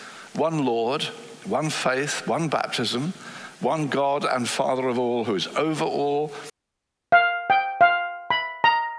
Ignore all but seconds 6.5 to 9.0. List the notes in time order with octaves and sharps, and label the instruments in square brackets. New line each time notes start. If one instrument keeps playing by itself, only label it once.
[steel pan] F5
G5
F5
B5
A#5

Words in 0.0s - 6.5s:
one Lord, one faith, one baptism, one God and Father of all, who is over all